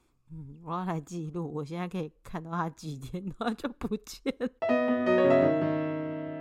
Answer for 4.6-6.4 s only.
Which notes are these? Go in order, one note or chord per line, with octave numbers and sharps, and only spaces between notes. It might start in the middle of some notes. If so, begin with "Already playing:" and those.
E5
B3 D#5
B3
F#3 D#5
C#5
C#3
E5
D#3
D#3